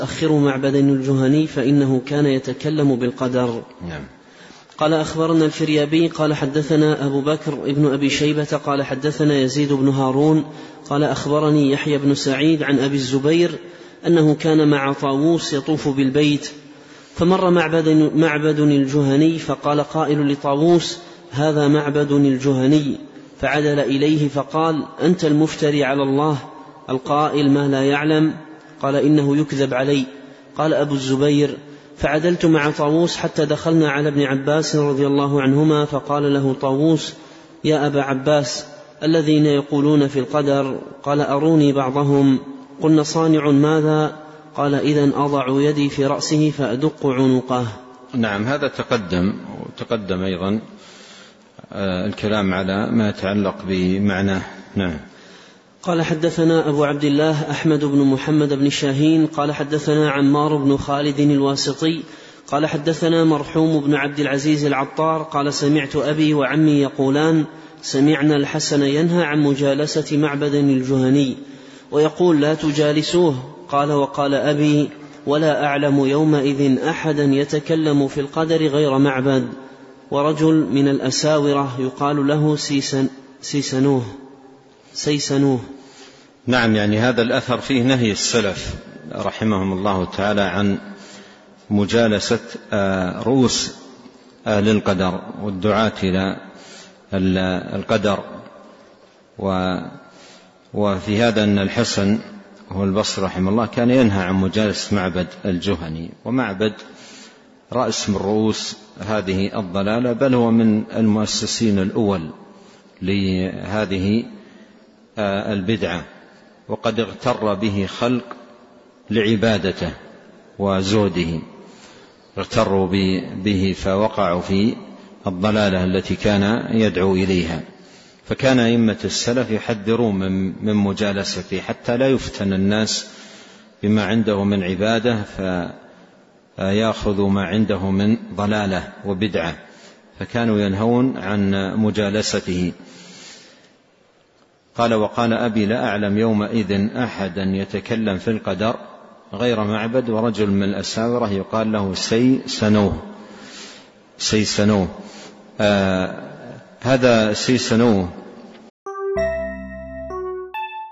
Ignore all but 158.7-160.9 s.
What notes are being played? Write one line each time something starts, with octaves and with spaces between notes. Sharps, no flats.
G4
C2 E5 A#6
F#4
A5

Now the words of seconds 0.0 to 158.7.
أخروا معبد الجهني فإنه كان يتكلم بالقدر. نعم. قال أخبرنا الفريابي قال حدثنا أبو بكر ابن أبي شيبة قال حدثنا يزيد بن هارون قال أخبرني يحيى بن سعيد عن أبي الزبير أنه كان مع طاووس يطوف بالبيت فمر معبد, معبد الجهني فقال قائل لطاووس هذا معبد الجهني. فعدل إليه فقال أنت المفتري على الله القائل ما لا يعلم قال إنه يكذب علي. قال أبو الزبير فعدلت مع طاووس حتى دخلنا على ابن عباس رضي الله عنهما فقال له طاووس يا أبا عباس الذين يقولون في القدر قال أروني بعضهم قلنا صانع ماذا؟ قال إذا أضع يدي في رأسه فأدق عنقه. نعم هذا تقدم وتقدم أيضا آه، الكلام على ما يتعلق بمعناه. نعم. قال حدثنا أبو عبد الله أحمد بن محمد بن شاهين قال حدثنا عمار بن خالد الواسطي قال حدثنا مرحوم بن عبد العزيز العطار قال سمعت أبي وعمي يقولان سمعنا الحسن ينهى عن مجالسة معبد الجهني ويقول لا تجالسوه. قال وقال أبي ولا أعلم يومئذ أحدا يتكلم في القدر غير معبد ورجل من الأساورة يقال له سيسن سيسنوه. سيسنوه. نعم يعني هذا الأثر فيه نهي السلف رحمهم الله تعالى عن مجالسة آه، رؤوس أهل القدر والدعاة إلى القدر. وفي هذا أن الحسن هو البصري رحمه الله كان ينهى عن مجالسة معبد الجهني ومعبد رأس من رؤوس هذه الضلالة بل هو من المؤسسين الأول لهذه البدعة وقد اغتر به خلق لعبادته وزهده اغتروا به فوقعوا في الضلالة التي كان يدعو إليها. فكان أئمة السلف يحذرون من, من مجالسته حتى لا يفتن الناس بما عنده من عبادة فيأخذ ما عنده من ضلالة وبدعة. فكانوا ينهون عن مجالسته. قال وقال أبي لا أعلم يومئذ أحدا يتكلم في القدر غير معبد ورجل من الأساورة يقال له سيسنوه. سيسنوه. آه هذا سيسنوه.